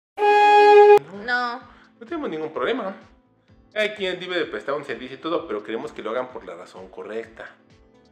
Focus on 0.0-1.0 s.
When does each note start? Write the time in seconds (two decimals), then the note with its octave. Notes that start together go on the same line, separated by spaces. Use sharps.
0.20 G#4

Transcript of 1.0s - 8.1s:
No, No, no tenemos ningún problema. Hay quien debe de prestar un servicio y todo, pero queremos que lo hagan por la razón correcta.